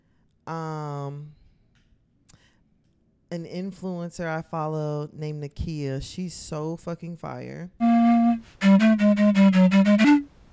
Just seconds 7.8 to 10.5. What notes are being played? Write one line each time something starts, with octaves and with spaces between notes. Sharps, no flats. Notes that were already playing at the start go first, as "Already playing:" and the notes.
Already playing: A#3
G3
A3
G#3
G#3
G3
F#3
G3
G#3
A3
D4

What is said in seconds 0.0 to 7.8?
Um, an influencer I follow named Nakia. She's so fucking fire.